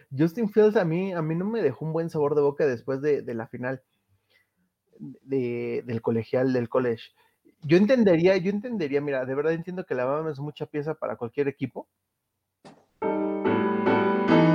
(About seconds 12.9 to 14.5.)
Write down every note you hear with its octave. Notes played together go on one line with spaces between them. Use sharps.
G3 D#4 A4
A2 G3 B3 F#4 A4
A2 G3 B3 F#4 A4
E3 B3 D#4 A4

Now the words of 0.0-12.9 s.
Justin Fields a mí, a mí no me dejó un buen sabor de boca después de, la final del colegial, del college. Yo entendería, yo entendería, mira, de verdad entiendo que la Alabama es mucha pieza para cualquier equipo.